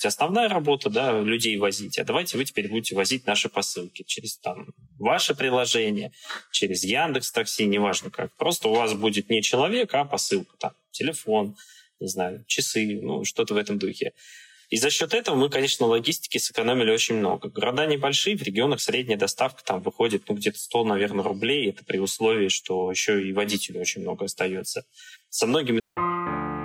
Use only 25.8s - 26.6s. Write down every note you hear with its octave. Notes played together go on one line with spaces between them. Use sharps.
F3 C6 D#6
D2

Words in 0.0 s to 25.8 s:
основная работа, да, людей возить, а давайте вы теперь будете возить наши посылки через там ваше приложение, через Яндекс Такси, неважно как. Просто у вас будет не человек, а посылка, там, телефон, не знаю, часы, ну, что-то в этом духе. И за счет этого мы, конечно, логистики сэкономили очень много. Города небольшие, в регионах средняя доставка там выходит ну, где-то 100, наверное, рублей. Это при условии, что еще и водителю очень много остается. Со многими